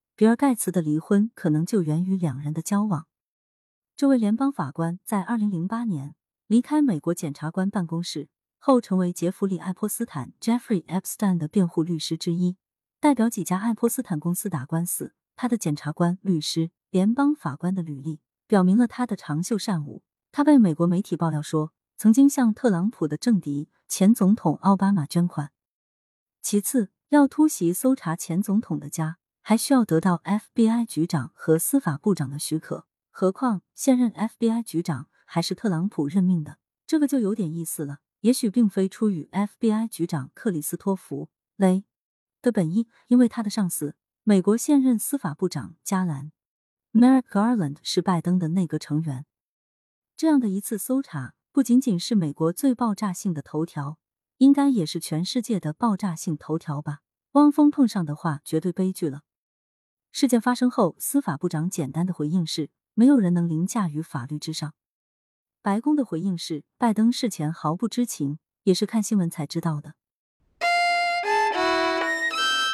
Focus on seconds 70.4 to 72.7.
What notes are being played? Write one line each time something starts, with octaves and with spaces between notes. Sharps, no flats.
F5
G#4 A5
E4 F#4
A#6
E6 G6